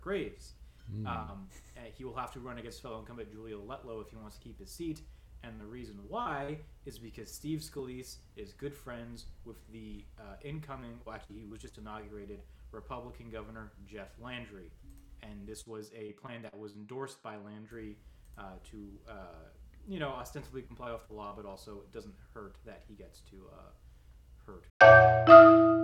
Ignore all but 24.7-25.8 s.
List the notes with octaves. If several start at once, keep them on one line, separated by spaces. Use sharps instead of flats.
F2 A#2 C#5 E5 F#5 G6
E4 E5 D#6 F6